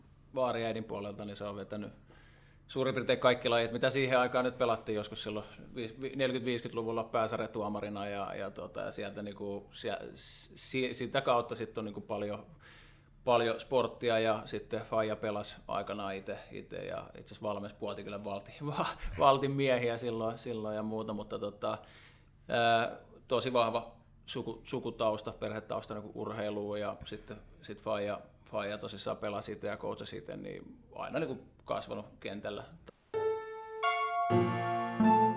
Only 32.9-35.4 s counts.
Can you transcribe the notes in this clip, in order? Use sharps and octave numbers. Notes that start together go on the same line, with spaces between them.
A4
F5 C#6
A#2 F3
A3 A5